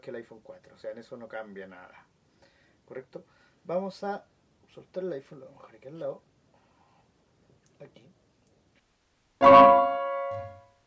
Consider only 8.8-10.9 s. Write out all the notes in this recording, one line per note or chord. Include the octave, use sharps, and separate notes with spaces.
C#5 F5 B5 C#6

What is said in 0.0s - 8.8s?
que el iPhone 4. O sea, en eso no cambia nada. ¿Correcto? Vamos a soltar el iPhone, lo vamos a dejar aquí al lado. Aquí.